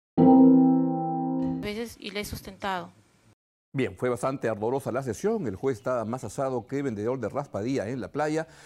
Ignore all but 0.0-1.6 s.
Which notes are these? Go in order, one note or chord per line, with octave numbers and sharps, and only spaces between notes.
E3 C4 A#4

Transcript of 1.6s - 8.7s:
veces y le he sustentado. Bien, fue bastante ardorosa la sesión. El juez estaba más asado que vendedor de raspadilla en la playa